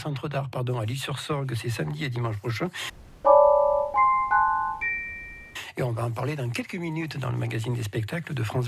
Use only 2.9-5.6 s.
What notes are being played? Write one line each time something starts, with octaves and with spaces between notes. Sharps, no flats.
C#5 D5 G#5 A5 B5 D6
G#5 C6 C7
G#5 A5 C6 F#6
A#6 D7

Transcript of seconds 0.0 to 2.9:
Centre d'Art, pardon, à l'Île-sur-Sorgue, c'est samedi et dimanche prochain.